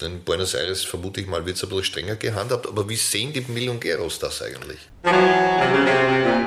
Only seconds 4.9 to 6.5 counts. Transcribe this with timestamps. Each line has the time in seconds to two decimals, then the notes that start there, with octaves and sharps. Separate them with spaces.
5.05 F3
5.09 E3 F#3
5.58 C3
5.71 C#3
5.84 C3
6.08 C3
6.23 A#2